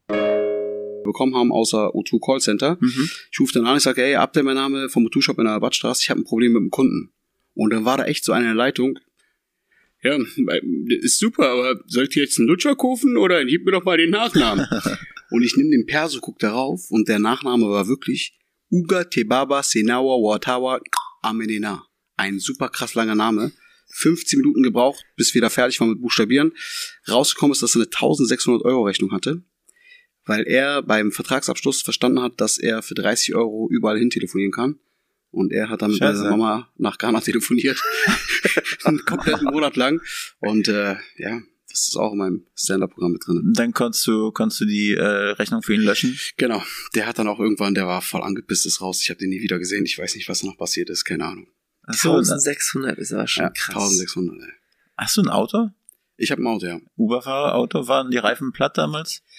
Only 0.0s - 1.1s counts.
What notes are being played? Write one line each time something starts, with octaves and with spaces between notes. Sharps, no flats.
G#2 C#5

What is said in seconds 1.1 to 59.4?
bekommen haben, außer O2 Callcenter. Ich rufe dann an, ich sage, hey, Abdel, mein Name vom O2 Shop in der Badstraße, ich habe ein Problem mit dem Kunden. Und dann war da echt so eine Leitung. Ja, ist super, aber sollt ihr jetzt einen Lutscher kaufen oder gib mir doch mal den Nachnamen. und ich nehme den Perso, guck darauf und der Nachname war wirklich Uga Tebaba Senawa Watawa Amenena. Ein super krass langer Name. 15 Minuten gebraucht, bis wir da fertig waren mit Buchstabieren. Rausgekommen ist, dass er eine 1600 Euro Rechnung hatte, weil er beim Vertragsabschluss verstanden hat, dass er für 30 Euro überall hin telefonieren kann. Und er hat dann mit Scheiße. seiner Mama nach Ghana telefoniert. Einen kompletten Monat lang. Und äh, ja, das ist auch in meinem Stand-Up-Programm mit drin. Dann konntest du, konntest du die äh, Rechnung für ihn löschen. Genau. Der hat dann auch irgendwann, der war voll angepisst, ist raus. Ich habe den nie wieder gesehen. Ich weiß nicht, was noch passiert ist. Keine Ahnung. Achso, 1600 ist aber schon Ja, krass. 1600. Ey. hast du ein Auto? Ich habe ein Auto, ja. Uberfahrer, Auto, waren die Reifen platt damals?